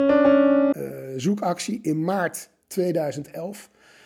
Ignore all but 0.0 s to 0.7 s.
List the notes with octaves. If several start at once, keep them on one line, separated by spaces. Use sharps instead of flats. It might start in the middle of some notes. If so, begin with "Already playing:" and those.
Already playing: C#4
D4
C#4